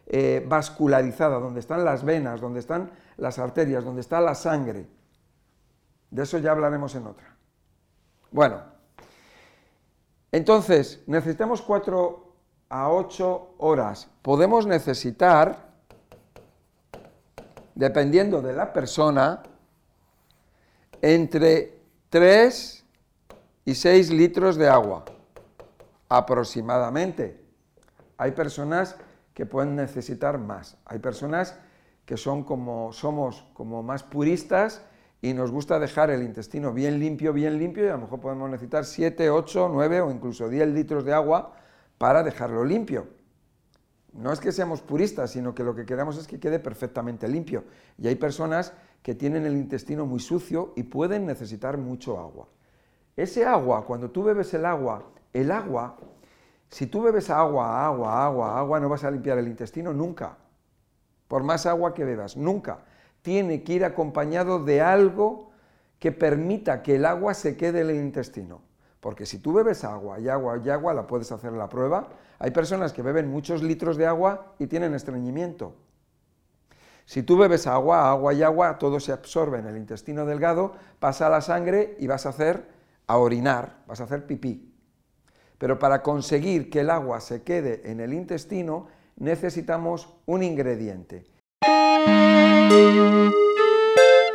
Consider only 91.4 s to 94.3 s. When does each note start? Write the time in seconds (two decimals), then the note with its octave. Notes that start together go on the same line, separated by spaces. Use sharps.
91.63 D#4 G#5
92.07 G#3
92.70 G#4
93.57 A4
93.97 C5 F5